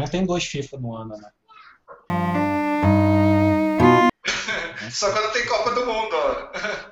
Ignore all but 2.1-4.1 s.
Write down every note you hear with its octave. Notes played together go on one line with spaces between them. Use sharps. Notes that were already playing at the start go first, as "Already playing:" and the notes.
Already playing: G2 F3
D4
G2 D#4
B2 F4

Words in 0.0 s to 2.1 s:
Não tem dois FIFA no ano, né?